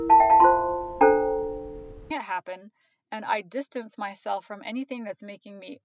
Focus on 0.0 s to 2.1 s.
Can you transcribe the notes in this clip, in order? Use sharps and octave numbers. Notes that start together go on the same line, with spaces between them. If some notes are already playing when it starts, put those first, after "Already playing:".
Already playing: E4 A#4
F5 A5
E5 G5
F5 A5
F4 C5 A5 C6
D4 A4 C5 G5 A#5